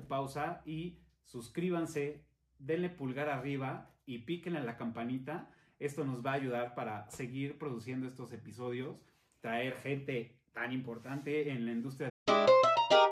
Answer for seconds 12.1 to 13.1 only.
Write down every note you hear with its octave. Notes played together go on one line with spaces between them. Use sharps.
G#3 D4 E4 G4
C5
E5
A#5
D#4 G4 G#4 A#4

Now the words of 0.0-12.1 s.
pausa y suscríbanse, denle pulgar arriba y píquenle a la campanita. Esto nos va a ayudar para seguir produciendo estos episodios, traer gente tan importante en la industria